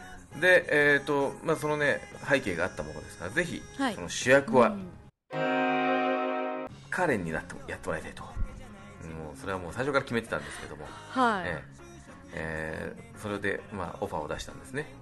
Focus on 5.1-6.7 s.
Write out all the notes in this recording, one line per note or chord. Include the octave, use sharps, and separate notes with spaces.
D#3 C4 F#4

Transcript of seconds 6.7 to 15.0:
彼になってやってもらいたいと、もうそれはもう最初から決めてたんですけども、はい、えええーそれで、まあ、オファーを出したんですね、